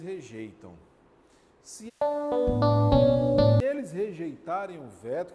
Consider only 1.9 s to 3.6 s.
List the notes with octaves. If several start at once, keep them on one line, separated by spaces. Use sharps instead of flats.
D4
B3
A2
D4
B2 C#4
A2 D4